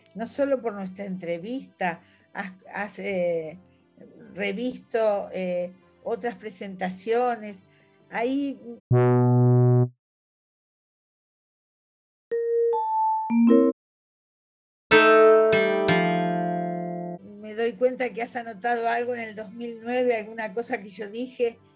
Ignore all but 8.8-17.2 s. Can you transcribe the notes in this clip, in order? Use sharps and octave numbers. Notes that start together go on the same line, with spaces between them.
B2
A#4
A5
A#3
C4 E4 A#4 C#5
A3 D#4 A4 E5
G3
F3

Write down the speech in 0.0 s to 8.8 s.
no solo por nuestra entrevista, has, eh, revisto otras presentaciones. Ahí